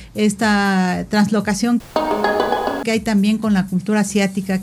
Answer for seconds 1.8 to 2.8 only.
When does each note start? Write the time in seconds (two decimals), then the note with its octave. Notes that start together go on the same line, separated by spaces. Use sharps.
1.96 D#4
2.11 G#3
2.24 G#4
2.40 B4
2.52 G#5
2.67 C#4